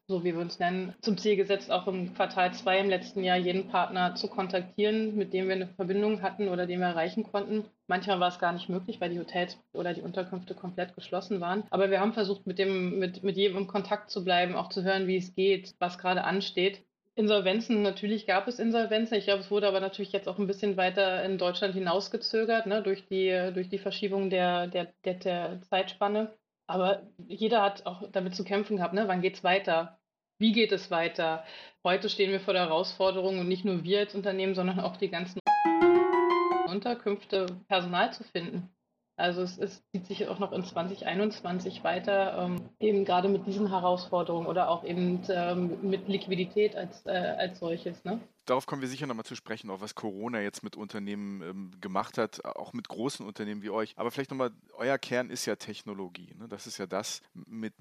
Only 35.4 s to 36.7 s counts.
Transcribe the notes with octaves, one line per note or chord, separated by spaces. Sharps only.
G#5
E4
F4
F#4
B5
C6
F#5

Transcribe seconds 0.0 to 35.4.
so wie wir uns nennen, zum Ziel gesetzt, auch im Quartal 2 im letzten Jahr jeden Partner zu kontaktieren, mit dem wir eine Verbindung hatten oder den wir erreichen konnten. Manchmal war es gar nicht möglich, weil die Hotels oder die Unterkünfte komplett geschlossen waren. Aber wir haben versucht, mit dem, mit, mit jedem in Kontakt zu bleiben, auch zu hören, wie es geht, was gerade ansteht. Insolvenzen, natürlich gab es Insolvenzen. Ich glaube, es wurde aber natürlich jetzt auch ein bisschen weiter in Deutschland hinausgezögert, ne, durch die, durch die Verschiebung der, der, der, der Zeitspanne. Aber jeder hat auch damit zu kämpfen gehabt, ne? wann geht's weiter? Wie geht es weiter? Heute stehen wir vor der Herausforderung und nicht nur wir als Unternehmen, sondern auch die ganzen